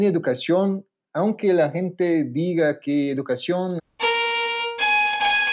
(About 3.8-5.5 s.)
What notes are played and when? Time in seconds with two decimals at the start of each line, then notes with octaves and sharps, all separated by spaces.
4.00 A#4
4.79 G#5
5.21 G#5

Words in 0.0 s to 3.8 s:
educación aunque la gente diga que educación